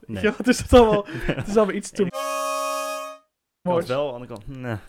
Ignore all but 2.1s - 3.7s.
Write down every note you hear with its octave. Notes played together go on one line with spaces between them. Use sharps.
C#4 C#5 D#5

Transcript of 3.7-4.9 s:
kant wel, aan de kant, nee.